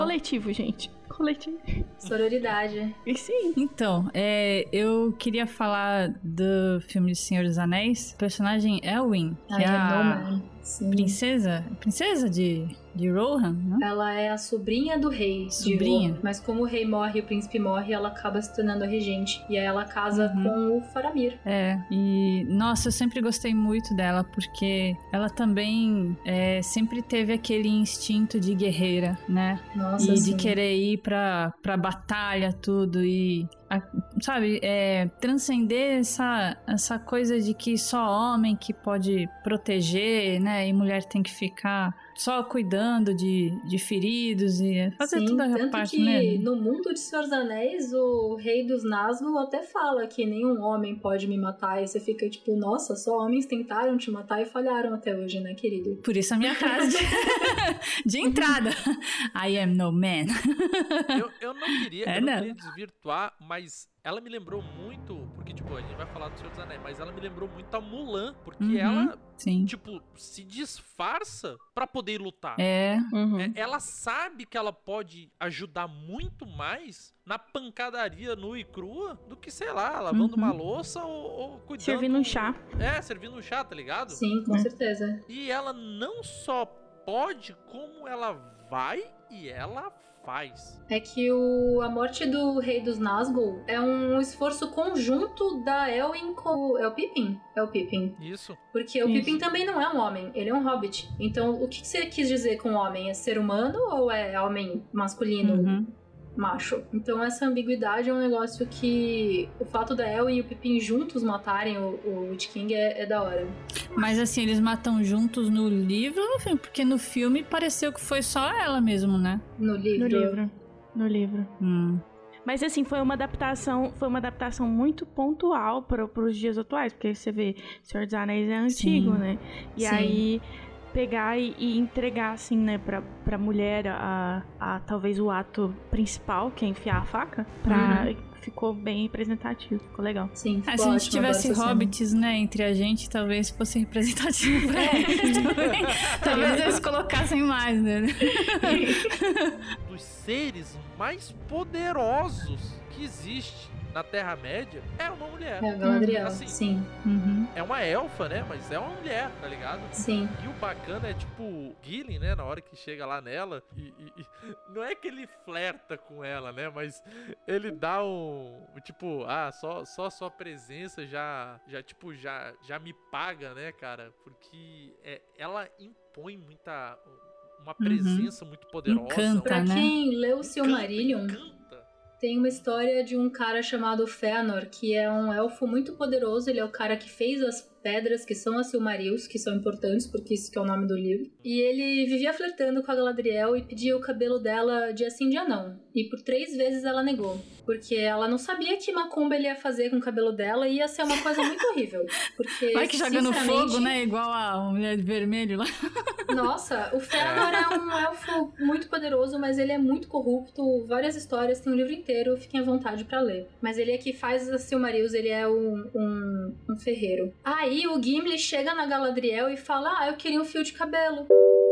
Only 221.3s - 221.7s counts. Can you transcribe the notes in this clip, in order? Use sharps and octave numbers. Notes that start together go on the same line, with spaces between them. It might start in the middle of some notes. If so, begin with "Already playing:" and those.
Already playing: G4 B4 D5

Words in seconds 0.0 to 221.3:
coletivo, gente. Coletivo. Sororidade. E sim. Então, é, eu queria falar do filme de Senhor dos Anéis. O personagem Elwin, que Ai, é é a. Sim. princesa, princesa de, de Rohan, né? Ela é a sobrinha do rei. Sobrinha? Rohan. Mas como o rei morre e o príncipe morre, ela acaba se tornando a regente. E aí ela casa Uhum. com o Faramir. É, e nossa, eu sempre gostei muito dela porque ela também é, sempre teve aquele instinto de guerreira, né? Nossa, e assim. de querer ir pra, pra batalha, tudo, e. sabe, é, transcender essa, essa coisa de que só homem que pode proteger, né? E mulher tem que ficar só cuidando de, de feridos e fazer Sim, toda a tanto parte, que né? no mundo de Senhor dos Anéis, o rei dos Nazgûl até fala que nenhum homem pode me matar. E você fica tipo, nossa, só homens tentaram te matar e falharam até hoje, né, querido? Por isso a minha frase de, de entrada. I am no man. Eu, eu não queria, É, eu não não. queria desvirtuar, mas ela me lembrou muito. Porque, tipo, a gente vai falar do Senhor dos Anéis, mas ela me lembrou muito a Mulan. Porque Uhum. ela, Sim. tipo, se disfarça pra poder lutar. É, Uhum. É, ela sabe que ela pode ajudar muito mais na pancadaria nua e crua do que, sei lá, lavando Uhum. uma louça ou, ou cuidando... Servindo um chá. É, servindo um chá, tá ligado? Sim, com certeza. E ela não só pode, como ela vai e ela faz. É que o, a morte do rei dos Nazgûl é um esforço conjunto da Elwin com o... É o Pippin? É o Pippin. Isso. Porque o Isso. Pippin também não é um homem, ele é um hobbit. Então, o que que você quis dizer com homem? É ser humano ou é homem masculino? uhum. Macho. Então essa ambiguidade é um negócio que o fato da El e o Pippin juntos matarem o, o Witch King é, é da hora. Mas assim, eles matam juntos no livro ou no filme? Porque no filme pareceu que foi só ela mesmo, né? No livro. No livro. No livro. Hum. Mas assim, foi uma adaptação, foi uma adaptação muito pontual para os dias atuais, porque você vê, Senhor dos Anéis é antigo, Sim. né? E Sim. aí pegar e, e entregar assim, né, pra, pra mulher a, a talvez o ato principal, que é enfiar a faca, pra, ficou bem representativo, ficou legal. Sim, Ah, ficou se a gente tivesse cena. hobbits, né, entre a gente, talvez fosse representativo pra eles também. talvez eles colocassem mais, né? Dos seres mais poderosos que existe na Terra-média é uma mulher. É, Galadriel, Assim. sim, Uhum. É uma elfa, né? Mas é uma mulher, tá ligado? sim. E o bacana é tipo o Gillen, né? Na hora que chega lá nela. E, e- e- não é que ele flerta com ela, né? Mas ele dá um. Tipo, ah, só, só a sua presença já. Já, tipo, já, já me paga, né, cara? Porque é, ela impõe muita. Uma presença muito poderosa. Encanta, Pra né? quem leu o Silmarillion, encanta. Tem uma história de um cara chamado Fëanor, que é um elfo muito poderoso, ele é o cara que fez as pedras, que são as Silmarils, que são importantes, porque isso que é o nome do livro. E ele vivia flertando com a Galadriel e pedia o cabelo dela dia sim, dia não. E por três vezes ela negou. Porque ela não sabia que macumba ele ia fazer com o cabelo dela e ia ser uma coisa muito horrível. Porque, Vai que joga no fogo, né? Igual a mulher de vermelho lá. Nossa, o Fëanor é um elfo muito poderoso, mas ele é muito corrupto. Várias histórias, tem um livro inteiro, fiquem à vontade pra ler. Mas ele é que faz as Silmarils, ele é um, um, um ferreiro. Aí o Gimli chega na Galadriel e fala: Ah, eu queria um fio de cabelo,